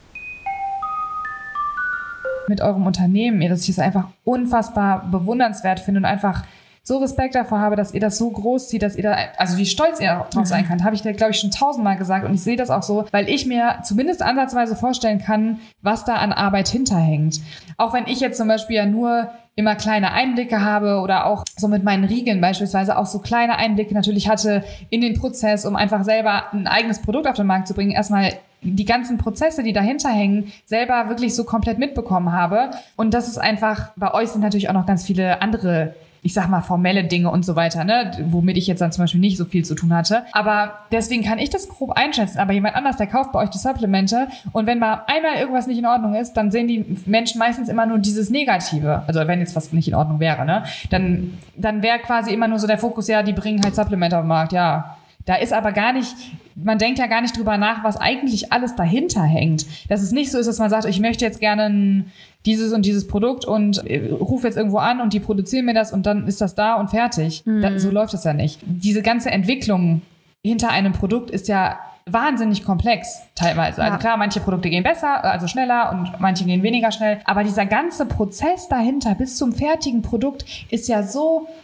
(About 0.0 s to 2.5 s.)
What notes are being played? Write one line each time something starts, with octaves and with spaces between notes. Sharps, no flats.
D#7
G5
D#6
A6
D6
F#6
F6
C5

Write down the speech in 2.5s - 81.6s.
mit eurem Unternehmen, dass ich es einfach unfassbar bewundernswert finde und einfach so Respekt davor habe, dass ihr das so groß zieht, dass ihr da, also wie stolz ihr drauf sein könnt, habe ich dir, glaube ich, schon tausendmal gesagt und ich sehe das auch so, weil ich mir zumindest ansatzweise vorstellen kann, was da an Arbeit hinterhängt. Auch wenn ich jetzt zum Beispiel ja nur immer kleine Einblicke habe oder auch so mit meinen Riegeln beispielsweise auch so kleine Einblicke natürlich hatte in den Prozess, um einfach selber ein eigenes Produkt auf den Markt zu bringen, erstmal die ganzen Prozesse, die dahinter hängen, selber wirklich so komplett mitbekommen habe. Und das ist einfach, bei euch sind natürlich auch noch ganz viele andere ich sag mal, formelle Dinge und so weiter, ne, womit ich jetzt dann zum Beispiel nicht so viel zu tun hatte. Aber deswegen kann ich das grob einschätzen. Aber jemand anders, der kauft bei euch die Supplemente und wenn mal einmal irgendwas nicht in Ordnung ist, dann sehen die Menschen meistens immer nur dieses Negative. Also wenn jetzt was nicht in Ordnung wäre, ne, dann, dann wäre quasi immer nur so der Fokus, ja, die bringen halt Supplemente auf den Markt, ja. Da ist aber gar nicht, man denkt ja gar nicht drüber nach, was eigentlich alles dahinter hängt. Dass es nicht so ist, dass man sagt, ich möchte jetzt gerne dieses und dieses Produkt und äh, rufe jetzt irgendwo an und die produzieren mir das und dann ist das da und fertig. Da, so läuft das ja nicht. Diese ganze Entwicklung hinter einem Produkt ist ja wahnsinnig komplex teilweise. Also Ja. klar, manche Produkte gehen besser, also schneller und manche gehen weniger schnell. Aber dieser ganze Prozess dahinter bis zum fertigen Produkt ist ja so